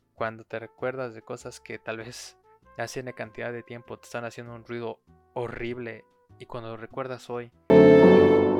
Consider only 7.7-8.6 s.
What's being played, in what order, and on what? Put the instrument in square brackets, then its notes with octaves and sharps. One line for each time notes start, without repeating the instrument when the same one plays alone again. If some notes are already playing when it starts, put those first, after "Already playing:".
Already playing: [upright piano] F#2 D3 A3 C4 [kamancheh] A4
[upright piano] G1 G2 F#3